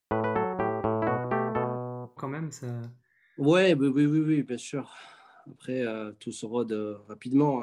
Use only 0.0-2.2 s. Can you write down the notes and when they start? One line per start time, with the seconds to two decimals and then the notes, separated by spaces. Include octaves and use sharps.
0.11 A2 B4
0.24 B4
0.36 F#3 A4
0.59 A2 G4
0.84 A2
1.02 E4
1.07 B2 F#4
1.31 A3 G4
1.55 B2 A4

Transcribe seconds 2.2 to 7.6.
quand même ça... Ouais, oui, oui, oui, oui, bien sûr. Après, euh, tout se rôde euh, rapidement.